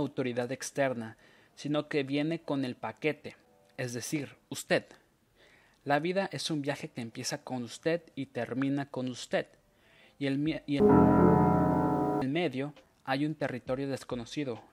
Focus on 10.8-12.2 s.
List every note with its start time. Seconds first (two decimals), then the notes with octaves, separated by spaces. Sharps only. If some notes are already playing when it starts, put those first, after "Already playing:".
Already playing: F2 D3 G#3
10.89 F1
11.19 D3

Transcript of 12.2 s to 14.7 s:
medio hay un territorio desconocido,